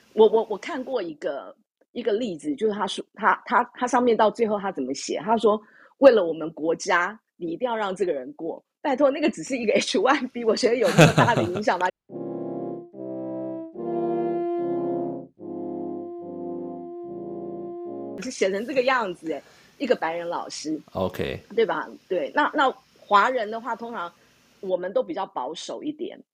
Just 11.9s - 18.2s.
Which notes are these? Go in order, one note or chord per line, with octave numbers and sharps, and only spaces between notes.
C3 E3 G3 A#3 C#4 F4
C3 G3 C4 E4
E2 E3 G3 A#3 F4
E2 C#3 F3 G#3 C4
G#2 F3 C4 F4
G2 F3 C4
E2 C#3 G3
A#2 G#3 C#4